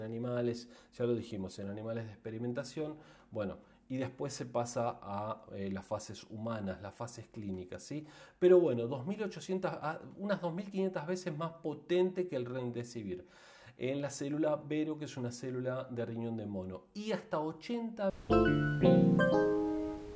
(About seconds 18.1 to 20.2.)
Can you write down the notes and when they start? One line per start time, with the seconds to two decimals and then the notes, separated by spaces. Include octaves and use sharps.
18.29 G1 A3 E4 F4 C5 E6
18.45 D3 F#6
18.81 C3 E3 F#3 A#3 C4
19.19 C5 D5 G6
19.32 D#4 G#4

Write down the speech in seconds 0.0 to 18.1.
animales, ya lo dijimos, en animales de experimentación, bueno, y después se pasa a eh, las fases humanas, las fases clínicas, ¿sí? Pero bueno, 2.800, unas 2.500 veces más potente que el remdesivir en la célula Vero, que es una célula de riñón de mono, y hasta 80